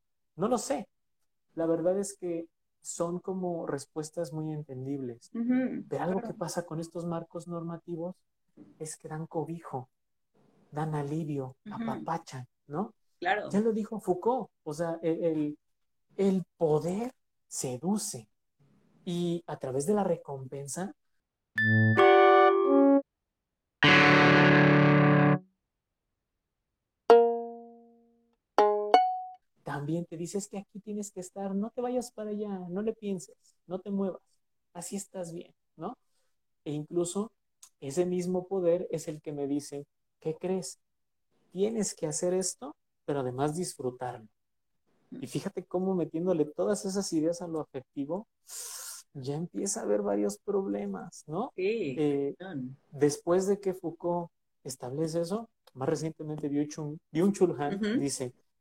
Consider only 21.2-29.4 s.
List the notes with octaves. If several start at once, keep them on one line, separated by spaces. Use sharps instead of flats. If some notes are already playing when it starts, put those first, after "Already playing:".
A2 A6
F4 G4 D5 F#5 D6
C#4
D3 F#3
A#3
G#3
F#5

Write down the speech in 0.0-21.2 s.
No lo sé. La verdad es que son como respuestas muy entendibles. Pero algo que pasa con estos marcos normativos es que dan cobijo, dan alivio, apapachan, ¿no? Claro. Ya lo dijo Foucault, o sea, el, el poder seduce y a través de la recompensa